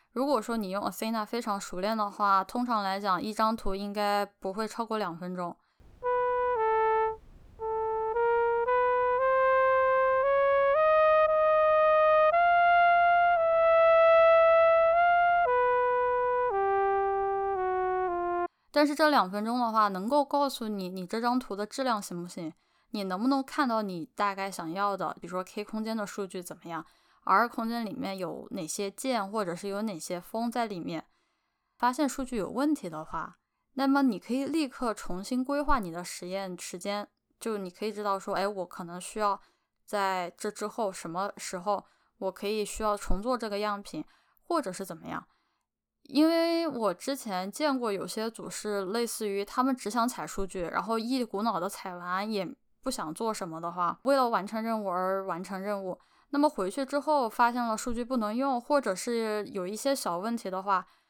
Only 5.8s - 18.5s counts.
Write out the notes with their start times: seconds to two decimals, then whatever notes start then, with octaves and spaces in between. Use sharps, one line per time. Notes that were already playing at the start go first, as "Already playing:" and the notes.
6.05 B4
6.56 A4
7.61 A4
8.14 A#4
8.66 B4
9.19 C5
10.24 C#5
10.75 D#5
11.28 D#5
12.33 F5
13.37 E5
14.94 F5
15.46 B4
16.51 G4
17.56 F#4
18.08 F4